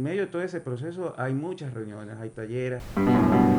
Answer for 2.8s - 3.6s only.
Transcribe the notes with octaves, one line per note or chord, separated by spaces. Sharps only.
G2
B2
F#2 A2
G2 B2